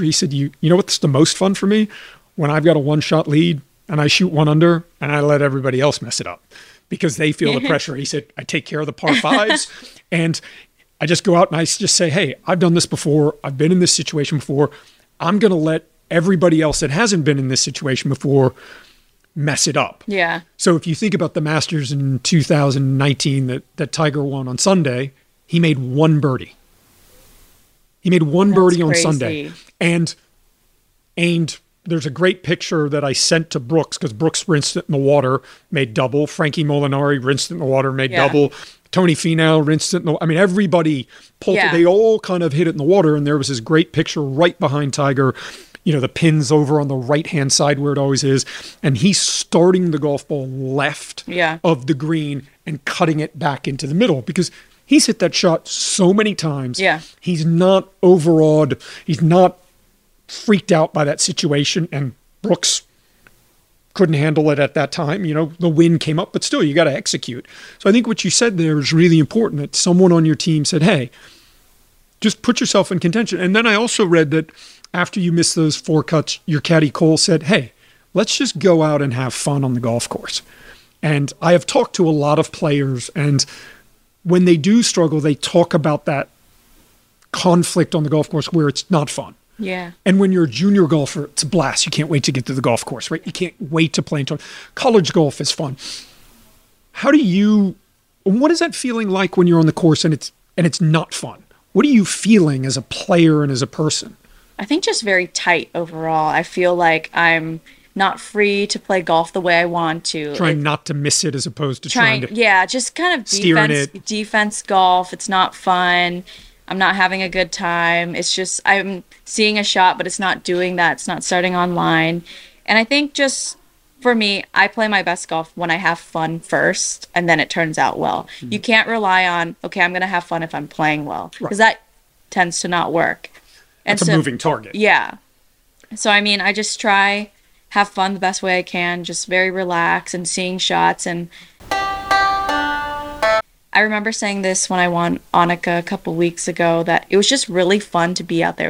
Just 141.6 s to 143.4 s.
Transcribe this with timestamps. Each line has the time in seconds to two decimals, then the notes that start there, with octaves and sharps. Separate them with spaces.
141.71 G4
142.11 G4
142.49 D4
143.22 A3